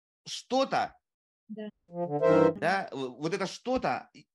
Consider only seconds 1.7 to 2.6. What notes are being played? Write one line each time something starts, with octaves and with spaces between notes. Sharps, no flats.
F3
D3
G2 D#3 E3 A#4 C5 E5